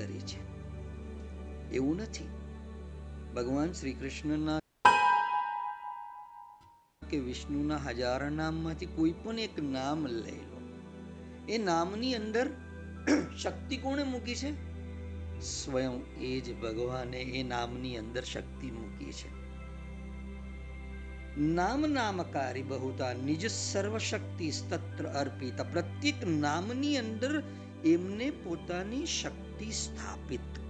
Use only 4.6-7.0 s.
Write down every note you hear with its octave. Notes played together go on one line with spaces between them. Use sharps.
G#5 A#5 B5 G6 D#7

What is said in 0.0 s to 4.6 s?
કરી છે. એવું નથી. ભગવાન શ્રી કૃષ્ણના